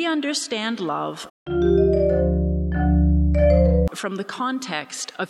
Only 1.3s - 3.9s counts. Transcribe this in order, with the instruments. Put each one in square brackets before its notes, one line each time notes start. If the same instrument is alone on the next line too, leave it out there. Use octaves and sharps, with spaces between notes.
[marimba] D2 D3 F3 F4
G4
D#5
D5
D2 D3 F3 C5
D2 D3 F3
D2 D3 F3 D5
C5
B4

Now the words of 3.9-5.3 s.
from the context of